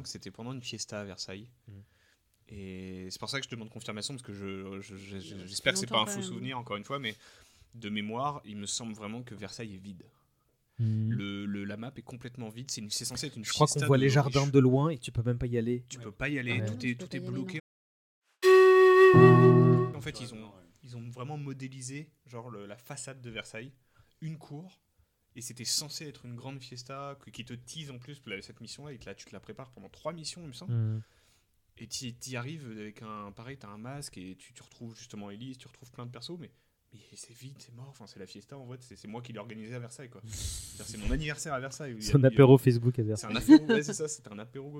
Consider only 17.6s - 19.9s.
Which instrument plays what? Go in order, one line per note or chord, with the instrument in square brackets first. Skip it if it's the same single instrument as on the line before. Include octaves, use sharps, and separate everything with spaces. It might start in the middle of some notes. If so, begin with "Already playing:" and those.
[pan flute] F#4
[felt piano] B2 E3